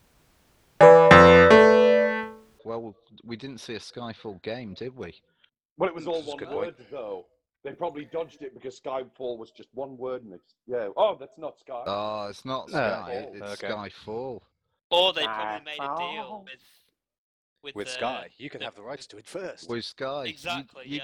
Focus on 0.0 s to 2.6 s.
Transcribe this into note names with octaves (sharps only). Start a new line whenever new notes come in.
E3 B4 D5
F2
A3